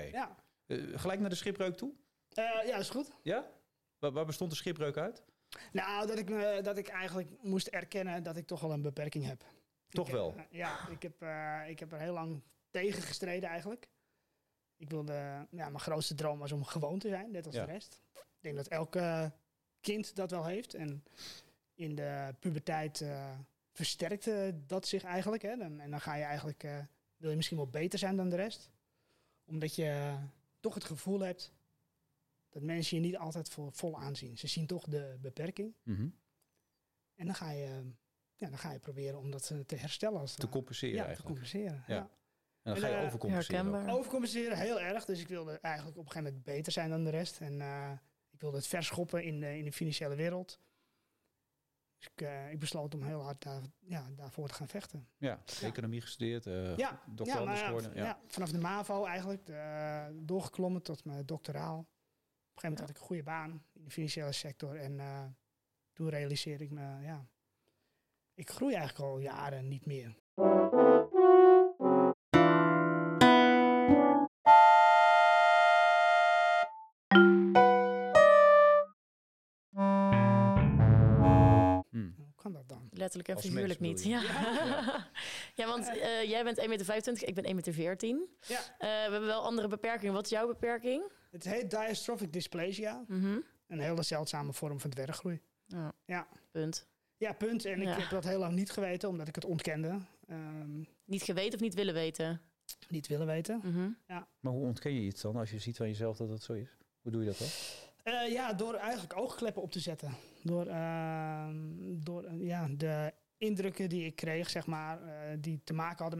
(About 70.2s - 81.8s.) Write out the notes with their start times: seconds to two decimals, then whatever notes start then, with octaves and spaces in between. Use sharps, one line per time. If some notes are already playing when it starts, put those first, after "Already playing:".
70.39 G2 F#3 G3 E4 C#5
70.73 D#2 B3 C4 E4 A4
71.14 F4 F#4
71.81 C#3 F#3 C4 G#4 B4
72.34 E3 D4 F4
73.21 B3 E4
73.88 C#4 D4
74.46 D#5 F5 A5
77.11 G3 F4
77.55 B4 F#5
78.15 D5 D#5
79.76 G3
80.12 A#2
80.56 E1 C#2 D3
80.79 A2
81.16 F#2